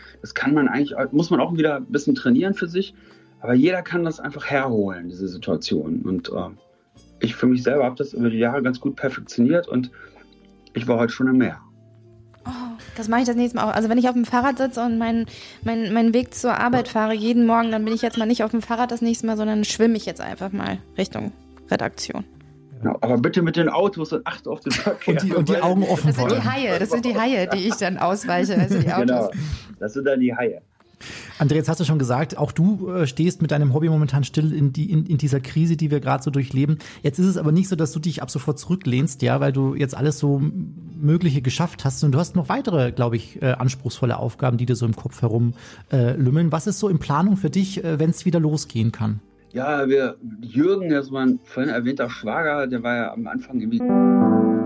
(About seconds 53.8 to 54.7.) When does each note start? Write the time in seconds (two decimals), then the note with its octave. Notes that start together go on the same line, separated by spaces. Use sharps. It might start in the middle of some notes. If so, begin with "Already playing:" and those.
Already playing: B3
53.89 G3
54.21 A2